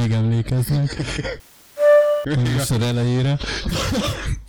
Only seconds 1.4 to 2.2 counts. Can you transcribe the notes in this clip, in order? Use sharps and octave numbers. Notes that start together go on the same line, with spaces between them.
D5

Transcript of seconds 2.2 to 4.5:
a elejére.